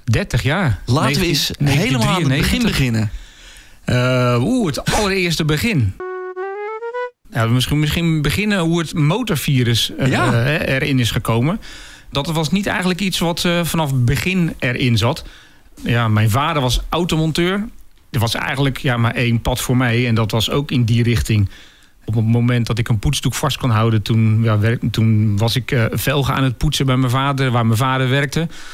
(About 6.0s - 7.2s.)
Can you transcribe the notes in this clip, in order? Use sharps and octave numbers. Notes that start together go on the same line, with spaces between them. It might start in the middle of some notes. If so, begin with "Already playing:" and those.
Already playing: F#4
F#4
G4
G#4
A4
A#4
B4